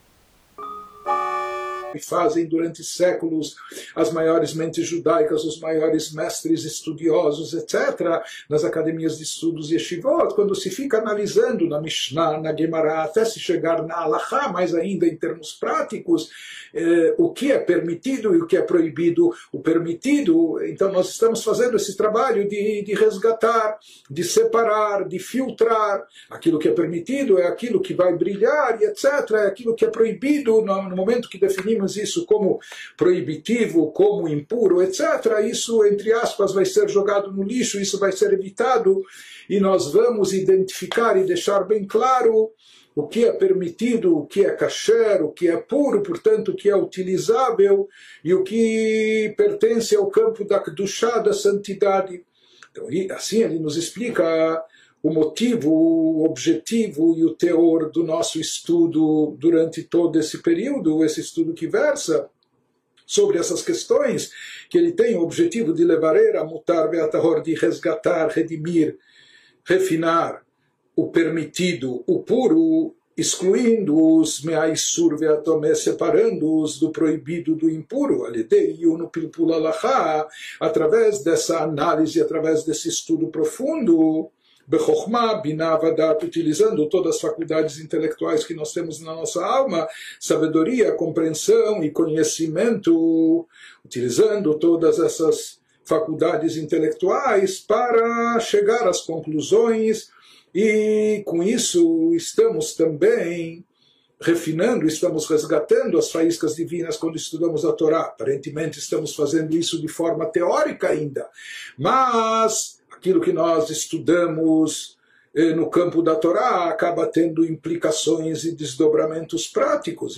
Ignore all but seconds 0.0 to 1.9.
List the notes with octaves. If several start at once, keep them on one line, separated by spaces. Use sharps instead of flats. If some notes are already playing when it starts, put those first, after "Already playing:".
G#4 D#6
F#4 A4 D5 G#5 D6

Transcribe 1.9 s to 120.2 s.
e fazem durante séculos as maiores mentes judaicas, os maiores mestres estudiosos, etc., nas academias de estudos yeshivot, quando se fica analisando na Mishnah, na Gemara, até se chegar na Alahá, mais ainda em termos práticos, eh, o que é permitido e o que é proibido. O permitido, então nós estamos fazendo esse trabalho de, de resgatar, de separar, de filtrar aquilo que é permitido é aquilo que vai brilhar e etc. É aquilo que é proibido no, momento que definimos isso como proibitivo, como impuro, etc. Isso, entre aspas, vai ser jogado no lixo, isso vai ser evitado e nós vamos identificar e deixar bem claro o que é permitido, o que é kasher, o que é puro, portanto, o que é utilizável e o que pertence ao campo da chá da santidade. Então, assim ele nos explica o motivo, o objetivo e o teor do nosso estudo durante todo esse período, esse estudo que versa sobre essas questões, que ele tem o objetivo de levar a mutar beatahor, de resgatar, redimir, refinar o permitido, o puro, excluindo-os meaisur veatomé, separando-os do proibido do impuro, alidei no pilpula através dessa análise, através desse estudo profundo, Bechokhmah, Binah, Vadat, utilizando todas as faculdades intelectuais que nós temos na nossa alma, sabedoria, compreensão e conhecimento, utilizando todas essas faculdades intelectuais para chegar às conclusões e com isso estamos também refinando, estamos resgatando as faíscas divinas quando estudamos a Torá. Aparentemente estamos fazendo isso de forma teórica ainda, mas aquilo que nós estudamos eh, no campo da Torá acaba tendo implicações e desdobramentos práticos.